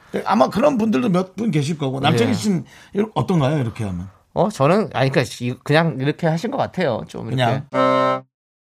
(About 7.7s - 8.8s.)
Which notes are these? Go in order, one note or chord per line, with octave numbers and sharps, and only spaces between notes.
C3 G3 C4